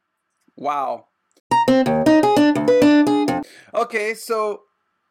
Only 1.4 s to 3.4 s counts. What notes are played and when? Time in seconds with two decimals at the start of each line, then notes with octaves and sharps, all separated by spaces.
1.51 A#5
1.68 C4
1.86 D#2
2.06 D#4
2.23 G#4
2.36 D4
2.55 D2
2.68 B4
2.82 D4
3.07 G#4
3.28 F2